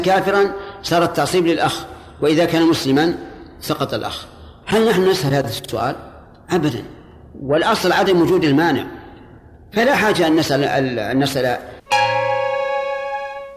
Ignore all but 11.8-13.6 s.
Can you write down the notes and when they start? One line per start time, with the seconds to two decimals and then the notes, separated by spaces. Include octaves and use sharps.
11.92 C5 C#5 G#5 A#5